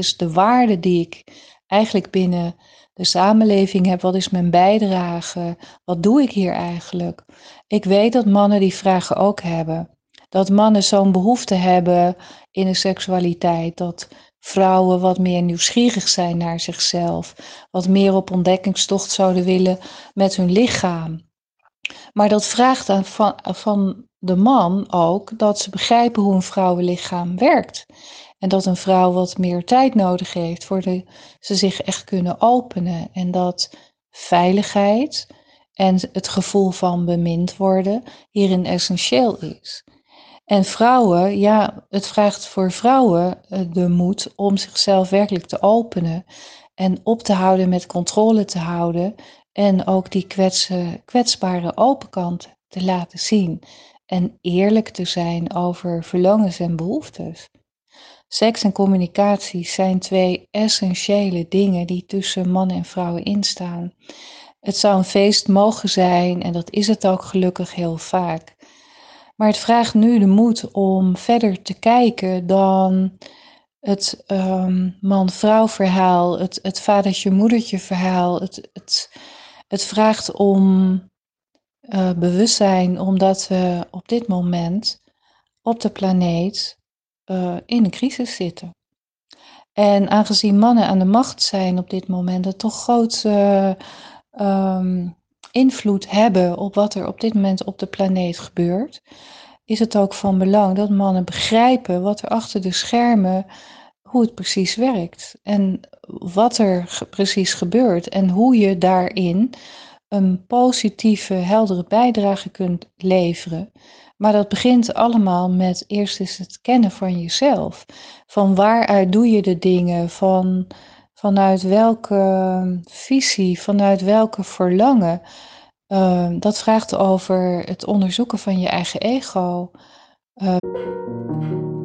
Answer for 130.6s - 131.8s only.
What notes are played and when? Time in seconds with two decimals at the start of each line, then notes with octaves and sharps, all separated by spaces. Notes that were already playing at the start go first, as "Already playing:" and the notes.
130.63 F#3 A#4
130.74 B4
130.85 F#3 A#4
131.07 A#2
131.29 D#3
131.51 F#3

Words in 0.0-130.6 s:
is de waarde die ik eigenlijk binnen de samenleving heb? Wat is mijn bijdrage? Wat doe ik hier eigenlijk? Ik weet dat mannen die vragen ook hebben. Dat mannen zo'n behoefte hebben in de seksualiteit. Dat vrouwen wat meer nieuwsgierig zijn naar zichzelf. Wat meer op ontdekkingstocht zouden willen met hun lichaam. Maar dat vraagt aan van, van de man ook dat ze begrijpen hoe een vrouwenlichaam werkt. En dat een vrouw wat meer tijd nodig heeft voordat ze zich echt kunnen openen. En dat veiligheid en het gevoel van bemind worden hierin essentieel is. En vrouwen, ja, het vraagt voor vrouwen eh, de moed om zichzelf werkelijk te openen en op te houden met controle te houden en ook die kwetsen, kwetsbare open kant te laten zien en eerlijk te zijn over verlangens en behoeftes. Seks en communicatie zijn twee essentiële dingen die tussen mannen en vrouwen instaan. Het zou een feest mogen zijn en dat is het ook gelukkig heel vaak. Maar het vraagt nu de moed om verder te kijken dan het um, man-vrouw verhaal, het, het vadertje-moedertje verhaal. Het, het, het vraagt om uh, bewustzijn, omdat we op dit moment op de planeet uh, in een crisis zitten. En aangezien mannen aan de macht zijn op dit moment, het toch grote uh, invloed hebben op wat er op dit moment op de planeet gebeurt, is het ook van belang dat mannen begrijpen wat er achter de schermen, hoe het precies werkt en wat er precies gebeurt en hoe je daarin een positieve, heldere bijdrage kunt leveren. Maar dat begint allemaal met eerst eens het kennen van jezelf. Van waaruit doe je de dingen? Van, vanuit welke visie? Vanuit welke verlangen? Uh, dat vraagt over het onderzoeken van je eigen ego, uh,